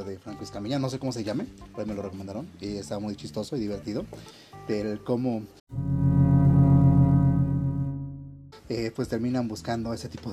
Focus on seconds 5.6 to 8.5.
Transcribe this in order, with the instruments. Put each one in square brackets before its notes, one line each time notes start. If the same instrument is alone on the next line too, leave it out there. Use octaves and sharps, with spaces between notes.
[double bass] F1 C#3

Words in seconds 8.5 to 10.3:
eh, pues terminan buscando ese tipo